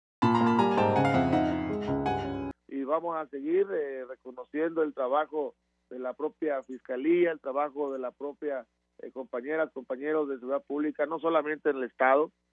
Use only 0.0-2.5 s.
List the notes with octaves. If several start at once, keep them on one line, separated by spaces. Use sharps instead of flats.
A#2 A5 B5
A#5 C6
A#3
A5 B5
G3 G#5 A#5
G#5
G#2 G5 A5
C#3 F#5 G#5
F5
F2 E5 F#5
D#4 E5 F#5
D#4
G#3
C#2
G2 F#5 G#5
C#4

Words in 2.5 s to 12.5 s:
Y vamos a seguir eh, reconociendo el trabajo de la propia fiscalía, el trabajo de la propia eh, compañeras, compañeros de seguridad pública, no solamente en el Estado,